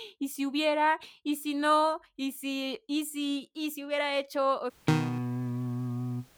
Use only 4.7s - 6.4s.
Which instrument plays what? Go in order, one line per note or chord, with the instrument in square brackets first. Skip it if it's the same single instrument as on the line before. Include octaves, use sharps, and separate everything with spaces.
[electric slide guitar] B2 [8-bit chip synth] D#3